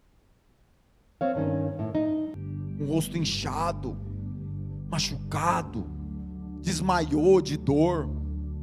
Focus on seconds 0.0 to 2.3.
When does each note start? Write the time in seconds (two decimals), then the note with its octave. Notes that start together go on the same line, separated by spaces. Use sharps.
1.21 C4 C#5 F5
1.35 G2 D#3 C#4
1.79 A2
1.95 D#4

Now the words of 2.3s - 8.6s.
com o rosto inchado, machucado, desmaiou de dor.